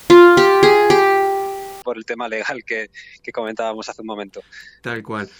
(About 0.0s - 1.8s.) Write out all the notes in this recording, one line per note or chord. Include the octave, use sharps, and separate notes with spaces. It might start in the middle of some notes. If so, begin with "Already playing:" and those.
F4
G4
G#4
G4